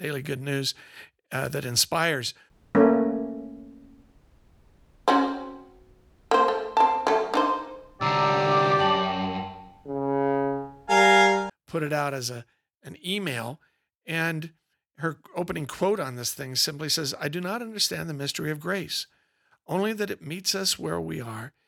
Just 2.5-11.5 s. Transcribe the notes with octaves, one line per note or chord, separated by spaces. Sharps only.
A3 A#3 C#4
C4 C#4 F#4
A#3 C5
A3
C4 A5
F#3 A3
D4 D#4 C5
C2 D3 G4 D5 A#5 E6
F#2 G5 A5 F#7
C#3
G3 A#4 F5 G#5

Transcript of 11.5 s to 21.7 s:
put it out as a an email, and her opening quote on this thing simply says, "I do not understand the mystery of grace, only that it meets us where we are